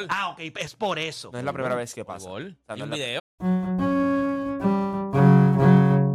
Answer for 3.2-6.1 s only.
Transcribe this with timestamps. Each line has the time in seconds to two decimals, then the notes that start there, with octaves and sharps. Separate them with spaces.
3.41 F#3
3.79 C#4
4.61 G3
5.12 C#3 F#3
5.56 C#3 F#3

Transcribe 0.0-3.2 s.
Ah, ok, es por eso. No es la primera vez que pasa. O sea, no un es la- video.